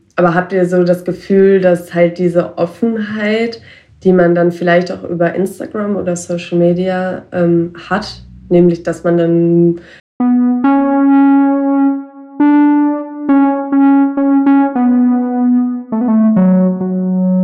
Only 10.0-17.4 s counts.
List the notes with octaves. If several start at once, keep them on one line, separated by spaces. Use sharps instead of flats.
B3
C#4
D4
C#4
C#4
C#4
C#4
B3
A3
B3
A3
F#3
F#3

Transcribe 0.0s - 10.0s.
aber habt ihr so das Gefühl, dass halt diese Offenheit, die man dann vielleicht auch über Instagram oder Social Media ähm, hat, nämlich dass man dann